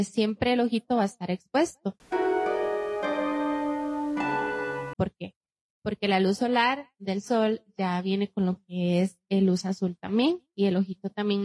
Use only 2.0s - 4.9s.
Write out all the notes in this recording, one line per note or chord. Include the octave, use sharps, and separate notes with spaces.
E4 F#4 G#4 A#4 F#5
D5 D#5
D4 C5 D5
C#3 D4 B4 A5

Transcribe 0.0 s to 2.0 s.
siempre el ojito va a estar expuesto.